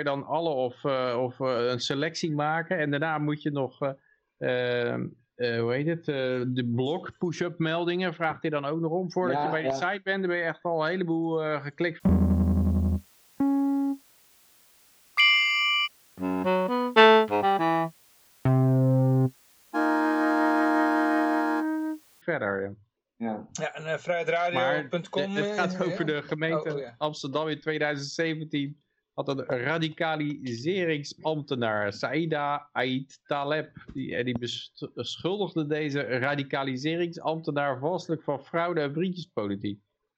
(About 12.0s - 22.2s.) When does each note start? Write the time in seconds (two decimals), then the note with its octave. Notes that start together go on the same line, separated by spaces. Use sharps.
12.05 E2 F#3 G3
13.40 C#4
15.17 D6 C7 D7 F#7
16.19 F#2
16.45 F#3
16.68 B3
16.97 A3
17.31 G#2
17.43 G3
17.59 E3
18.45 C3
19.74 A#3 D#4 F4 G#5